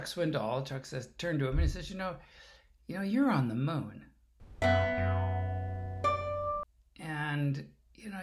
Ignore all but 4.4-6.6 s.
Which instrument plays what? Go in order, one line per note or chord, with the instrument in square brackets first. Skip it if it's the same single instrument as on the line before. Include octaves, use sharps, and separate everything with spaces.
[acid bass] F#2 [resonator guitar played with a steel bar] B3 E5
[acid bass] F#2
[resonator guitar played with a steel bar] D5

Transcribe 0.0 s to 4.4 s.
Swindoll, Chuck says, turned to him and he says, "You know, you know, you're on the moon,